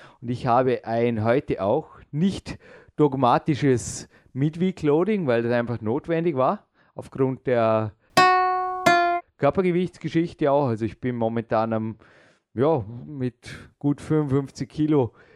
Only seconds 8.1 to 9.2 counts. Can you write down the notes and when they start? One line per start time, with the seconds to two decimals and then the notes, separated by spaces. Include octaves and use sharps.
8.17 F#4
8.86 F4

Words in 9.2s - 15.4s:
Körpergewichtsgeschichte auch. Also ich bin momentan am, ja, mit gut 55 Kilo